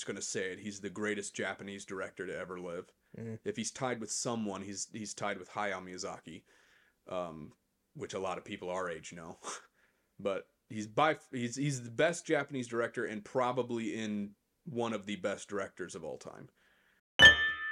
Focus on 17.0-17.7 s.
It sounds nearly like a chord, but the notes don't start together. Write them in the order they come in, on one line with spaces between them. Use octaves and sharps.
F#7 A6 G7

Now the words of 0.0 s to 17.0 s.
going to say it. He's the greatest Japanese director to ever live. If he's tied with someone, he's he's tied with Hayao Miyazaki, um, which a lot of people our age know. but he's by he's he's the best Japanese director and probably in one of the best directors of all time